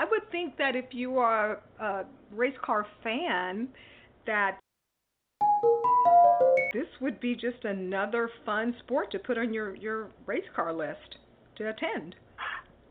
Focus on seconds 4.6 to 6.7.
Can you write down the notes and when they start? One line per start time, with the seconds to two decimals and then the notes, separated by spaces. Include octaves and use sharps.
5.41 G#5
5.63 A#4
5.84 B5
6.05 F5
6.24 D5
6.40 C5
6.57 C#7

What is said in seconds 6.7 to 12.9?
this would be just another fun sport to put on your your race car list to attend.